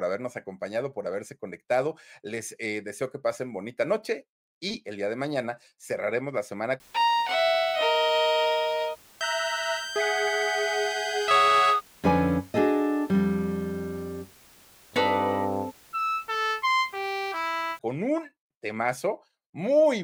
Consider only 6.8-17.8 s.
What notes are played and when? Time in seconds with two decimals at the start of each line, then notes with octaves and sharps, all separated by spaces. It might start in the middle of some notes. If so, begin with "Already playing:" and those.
6.94 A#5
7.28 E5 F#5
7.76 A#4 D#5
9.21 E5 A#5 F#6 G6
9.96 G#4 E5 F#5
11.28 C#5 E5 D#6
12.04 F2 D3 C#4 B4 D5 G#5
12.54 D4 F#4 G#4 A4 D#5
13.10 F2 G3
14.96 G2 C4 D#4 A4 B4 D5
15.94 E6
16.29 A4
16.63 C6
16.94 G4
17.34 E4